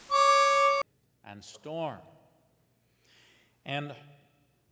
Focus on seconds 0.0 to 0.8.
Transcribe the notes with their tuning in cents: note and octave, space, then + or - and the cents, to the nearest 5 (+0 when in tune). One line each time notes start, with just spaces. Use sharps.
C#5 +0 D6 +0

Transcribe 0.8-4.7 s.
and storm. And